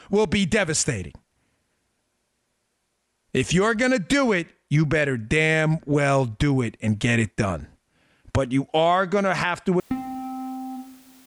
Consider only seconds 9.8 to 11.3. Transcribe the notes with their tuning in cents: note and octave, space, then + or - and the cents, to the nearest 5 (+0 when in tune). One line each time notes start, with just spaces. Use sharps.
C4 -10